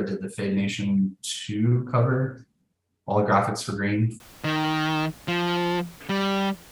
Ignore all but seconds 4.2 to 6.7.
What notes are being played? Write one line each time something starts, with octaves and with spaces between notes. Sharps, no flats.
D#3
F3
G3